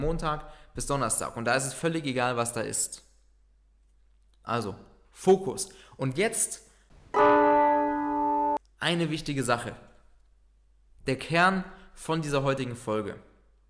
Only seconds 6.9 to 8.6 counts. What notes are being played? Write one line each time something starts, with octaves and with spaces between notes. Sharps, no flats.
D4 G#4 B5